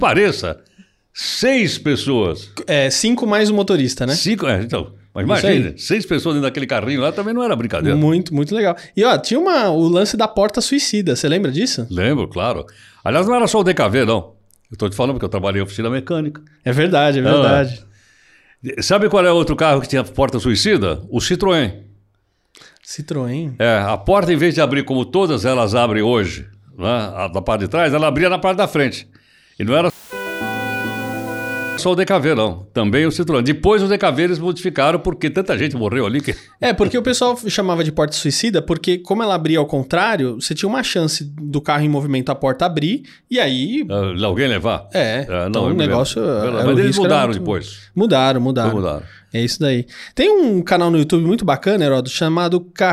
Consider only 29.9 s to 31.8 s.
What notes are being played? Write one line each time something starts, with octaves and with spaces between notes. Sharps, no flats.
G3 B4
E4
A2
C4
G3
A2
C4
E4
E4 B4
C4
E4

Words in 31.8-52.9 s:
só o DKV, não. Também o Citroën. Depois o DKV eles modificaram porque tanta gente morreu ali que. É, porque o pessoal chamava de porta suicida, porque como ela abria ao contrário, você tinha uma chance do carro em movimento a porta abrir, e aí. ah, alguém levar. É, Ah, então eu o negócio. era- Mas eles era mudaram depois. Mudaram, mudaram. Mudaram. É isso daí. Tem um canal no YouTube muito bacana, Heródoto, chamado